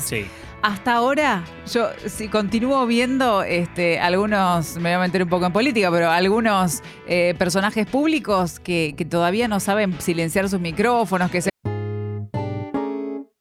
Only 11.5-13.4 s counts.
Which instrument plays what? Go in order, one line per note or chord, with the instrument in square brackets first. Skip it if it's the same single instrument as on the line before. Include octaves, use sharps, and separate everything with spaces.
[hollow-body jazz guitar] G#2 [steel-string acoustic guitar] F4 G#4
[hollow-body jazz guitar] B1 G#2 A5 [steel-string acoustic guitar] D4 G4
[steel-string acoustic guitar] A3 G#4 [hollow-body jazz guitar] C#4 D5 A#5